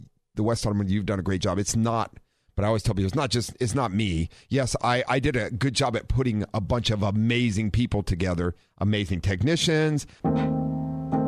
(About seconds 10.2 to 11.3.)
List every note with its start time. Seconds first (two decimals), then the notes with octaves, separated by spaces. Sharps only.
10.24 D#2 D#3 A3 C4
11.12 D#3 A3 C4